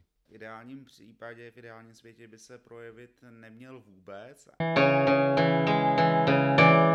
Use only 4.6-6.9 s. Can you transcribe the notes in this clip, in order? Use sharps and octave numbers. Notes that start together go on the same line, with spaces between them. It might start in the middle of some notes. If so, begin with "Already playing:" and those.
Already playing: E3
C#3 C#5
C#3
E3
G#3
E3
C#3
E3 D5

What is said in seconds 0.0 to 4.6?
V ideálním případě, v ideálním světě by se projevit neměl vůbec.